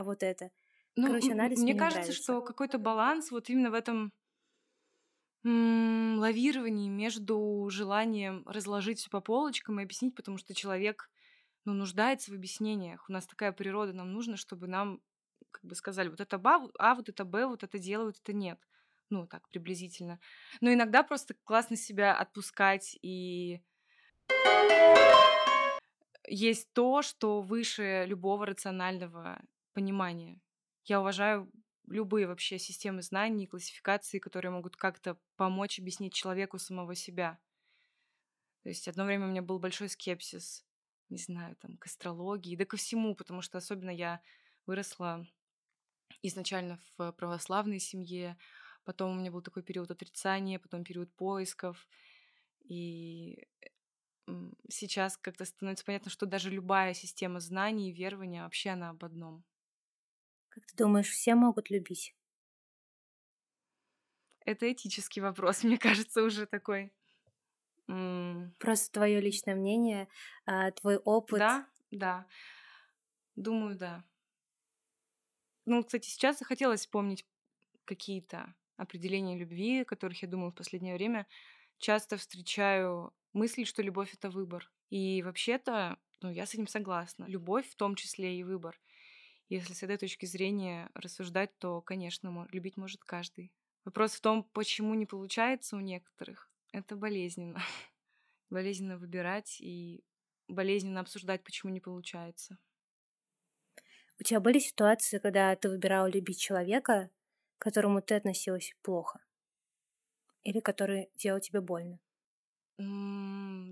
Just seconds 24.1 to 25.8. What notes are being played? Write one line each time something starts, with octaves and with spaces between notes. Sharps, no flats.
C5
F#4 G#4 D#5
E4 G#4
C5 C#5 E6
D#5 C6
C#5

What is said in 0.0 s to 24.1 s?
вот это. Ну, Короче, анализ мне, мне кажется, нравится. что какой-то баланс вот именно в этом м- лавировании между желанием разложить все по полочкам и объяснить, потому что человек ну, нуждается в объяснениях. У нас такая природа, нам нужно, чтобы нам как бы сказали, вот это а вот это Б, вот это делают, это нет. Ну, так, приблизительно. Но иногда просто классно себя отпускать, и